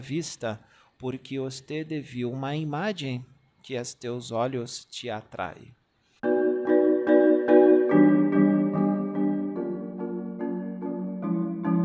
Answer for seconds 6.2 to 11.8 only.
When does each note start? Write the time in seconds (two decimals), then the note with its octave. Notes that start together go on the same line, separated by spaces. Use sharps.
6.23 B3 D#4 F#4 B4 D5
6.65 B3 D#4 F#4 B4 D5
7.07 B3 D#4 F#4 B4 D5
7.48 B3 D#4 F#4 B4 D5
7.89 E3 G3 B3 D4 G4
8.32 E3 G3 B3 D4 G4
8.74 E3 G3 B3 D4 G4
9.14 E3 G3 B3 D4 G4
9.56 F#3 A#3 C#4 F4 A#4
9.98 F#3 A#3 C#4 F4 A#4
10.39 F#3 A#3 C#4 F4 A#4
10.81 F#3 A#3 C#4 F4 A#4
11.22 F3 G#3 C#4 E4
11.64 F3 G#3 C#4 E4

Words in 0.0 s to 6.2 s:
vista, porque Ostede viu uma imagem que aos teus olhos te atrai.